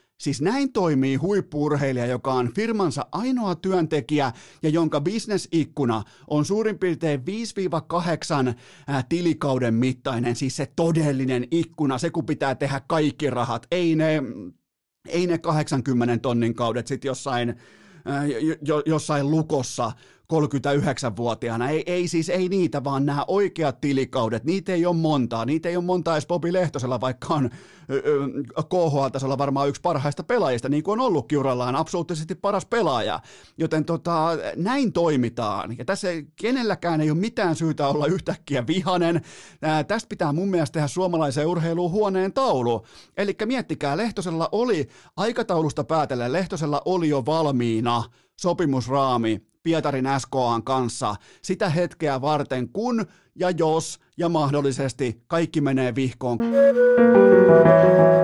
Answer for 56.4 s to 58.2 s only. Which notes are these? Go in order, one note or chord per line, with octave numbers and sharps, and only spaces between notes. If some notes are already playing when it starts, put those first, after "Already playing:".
Already playing: A#3
C#5
B4
A#3
G3
F#3
E3
E3 C#5
F#3
E3